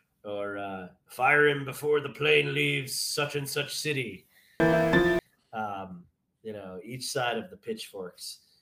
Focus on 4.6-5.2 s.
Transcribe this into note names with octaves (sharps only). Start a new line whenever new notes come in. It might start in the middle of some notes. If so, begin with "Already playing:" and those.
Already playing: E3 A#3 E4 G6 A6
E4
F3 A6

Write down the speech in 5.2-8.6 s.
Um, you know each side of the pitchforks.